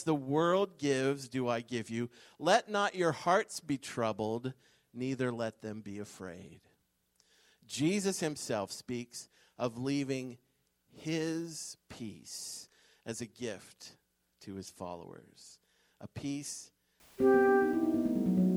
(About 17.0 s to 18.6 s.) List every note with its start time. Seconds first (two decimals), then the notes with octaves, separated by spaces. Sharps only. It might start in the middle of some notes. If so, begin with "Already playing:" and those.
17.19 C4 G4
17.34 B3
17.48 D4
17.62 D#4
17.73 E4
17.83 D#4
17.94 B3
18.05 A3
18.15 G3
18.26 F#3
18.37 F#3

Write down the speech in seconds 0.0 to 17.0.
the world gives, do I give you. Let not your hearts be troubled neither let them be afraid. Jesus himself speaks of leaving his peace as a gift to his followers, a peace